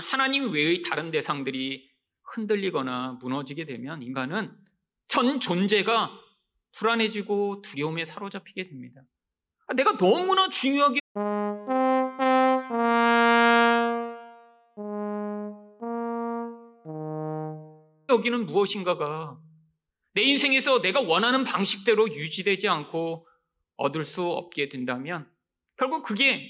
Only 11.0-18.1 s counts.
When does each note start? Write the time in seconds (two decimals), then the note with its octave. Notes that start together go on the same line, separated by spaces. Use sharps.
11.16 G#3
11.68 C4
12.20 C4
12.71 A#3
14.78 G#3
15.82 A#3
16.86 D#3